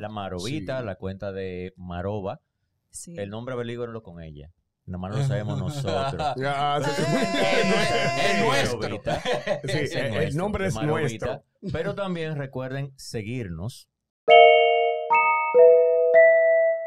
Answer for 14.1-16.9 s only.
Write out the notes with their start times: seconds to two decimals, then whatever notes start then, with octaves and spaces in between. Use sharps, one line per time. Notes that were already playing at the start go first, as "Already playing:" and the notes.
14.28 A#4 D#5 F5 C#7 F7 G7
15.10 A#5 D#6 C#7 E7
15.54 B4 E5
16.14 E5 B6